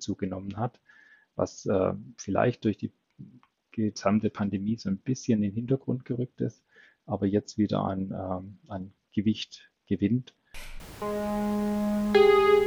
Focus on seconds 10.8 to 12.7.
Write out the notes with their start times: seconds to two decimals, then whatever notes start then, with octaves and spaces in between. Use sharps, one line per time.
11.02 G#3
12.14 G4 G#4